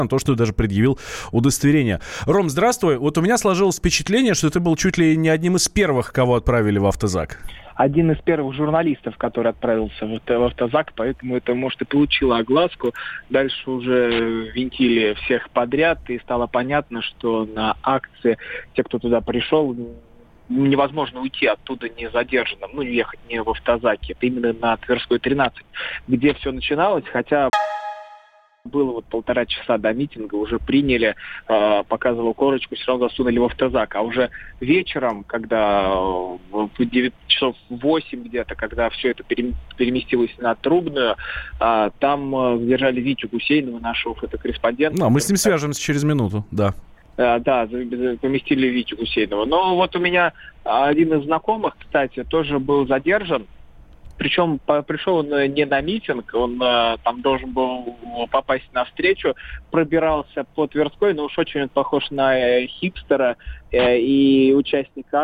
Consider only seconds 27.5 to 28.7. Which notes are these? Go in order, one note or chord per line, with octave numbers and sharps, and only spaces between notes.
D#5 G#5